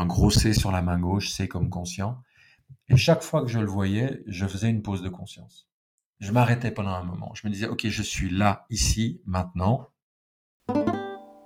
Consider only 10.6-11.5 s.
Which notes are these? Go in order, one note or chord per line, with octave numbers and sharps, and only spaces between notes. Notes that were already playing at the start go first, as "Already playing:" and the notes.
B3
D4
A3
F4
G4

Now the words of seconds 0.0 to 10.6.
un gros C sur la main gauche, C comme conscient, et chaque fois que je le voyais, je faisais une pause de conscience je m'arrêtais pendant un moment. Je me disais, OK, je suis là, ici, maintenant.